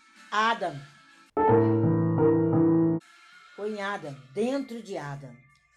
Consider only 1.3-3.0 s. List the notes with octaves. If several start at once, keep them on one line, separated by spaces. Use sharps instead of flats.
A4
A2 A#4
E3
E3 A#4
E3